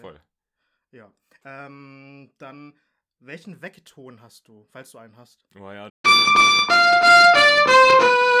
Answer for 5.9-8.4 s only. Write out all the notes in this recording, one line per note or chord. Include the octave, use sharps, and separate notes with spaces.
D6
D6
F5
F5
D5
C5
B4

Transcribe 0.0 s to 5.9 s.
Voll. Ja. Ähm, dann, welchen Weckton hast du, falls du einen hast? Oh ja,